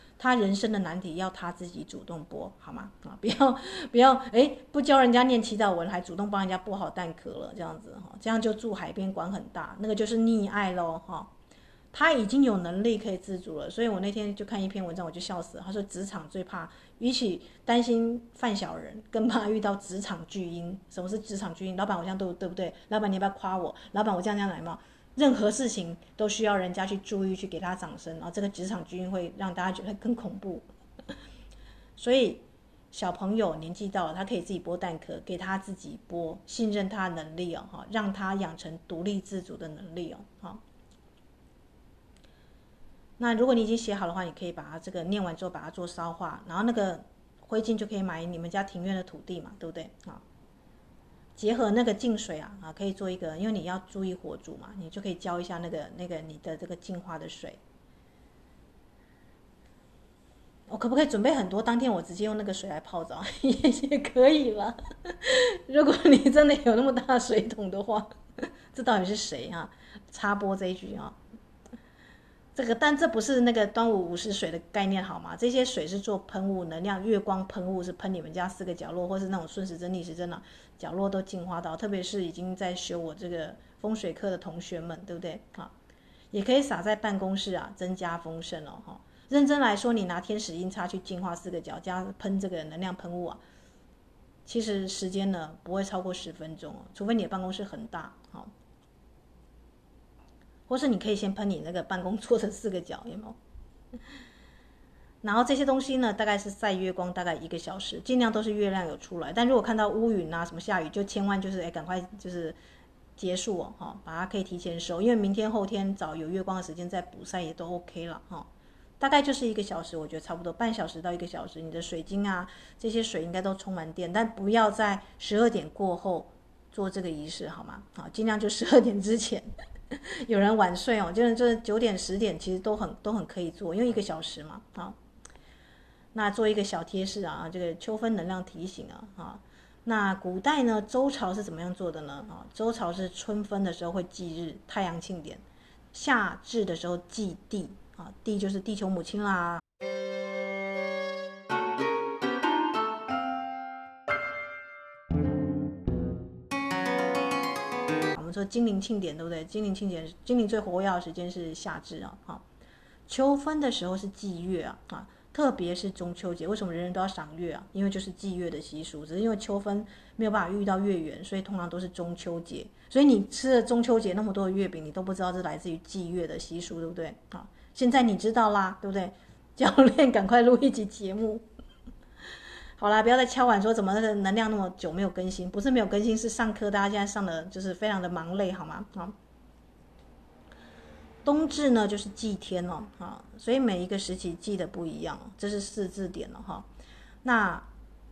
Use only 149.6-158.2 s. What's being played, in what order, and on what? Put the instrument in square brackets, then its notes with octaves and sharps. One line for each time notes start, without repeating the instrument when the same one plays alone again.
[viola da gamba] G3 [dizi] C5
[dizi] C#5
[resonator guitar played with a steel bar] A3 A#3 F#4 C#5
C#4 G#4 A#4
B3 C#4 G4 C5
D4 D#4 F4 A#5
A3 A4 A5
[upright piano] C4 F5
D5 E6 F6 G6 C7
[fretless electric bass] E2 D3
F#2 D3 C4
B1 F2 B2
[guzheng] C#4
F#3
B3
F4
C#4
C#4
C6
G#4
B3
D#3
G4